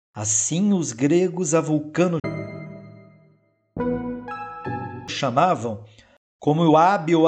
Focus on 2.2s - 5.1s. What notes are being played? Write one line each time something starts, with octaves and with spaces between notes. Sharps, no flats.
A2 D#3 G3 E4 D#5 C7
A1 E3 B3 B4 F#5
G#5 E6
A#1 G2 B2 G#5 A5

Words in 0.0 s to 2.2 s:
assim os gregos a Vulcano